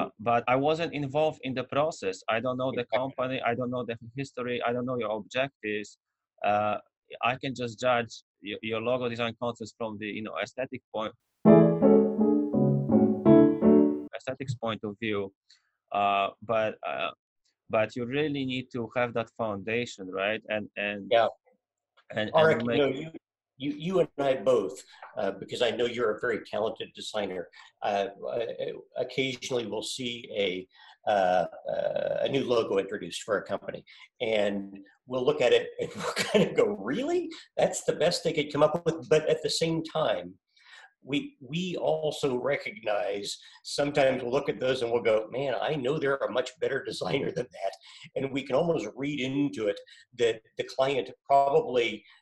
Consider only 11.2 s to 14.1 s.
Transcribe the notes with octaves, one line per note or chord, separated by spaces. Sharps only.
E3 A3 E4 G#4 D5
G#3 C#4 F#4 A4
A3 D4 G#4
C#3 G#3 B3 F#4 C#5
A2 G#3 C#4 F#4
D3 A3 E4 A4
F#3 A3 D4